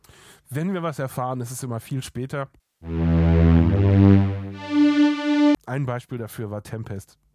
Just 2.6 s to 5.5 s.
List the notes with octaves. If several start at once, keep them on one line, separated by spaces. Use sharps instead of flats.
E2
G2
D4
D4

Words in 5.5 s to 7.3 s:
Ein Beispiel dafür war Tempest.